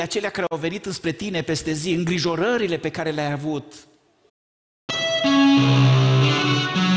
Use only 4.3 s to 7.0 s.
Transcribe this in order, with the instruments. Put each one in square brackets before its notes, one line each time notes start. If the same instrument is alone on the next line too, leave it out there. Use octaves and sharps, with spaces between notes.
[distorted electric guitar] E5
C#4
C2
D3
F#4
F#3